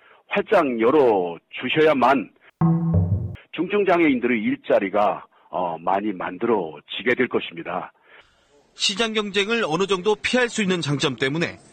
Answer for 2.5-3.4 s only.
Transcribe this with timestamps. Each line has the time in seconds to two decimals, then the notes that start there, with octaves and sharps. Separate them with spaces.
2.61 E3
2.94 F#2
3.11 A#2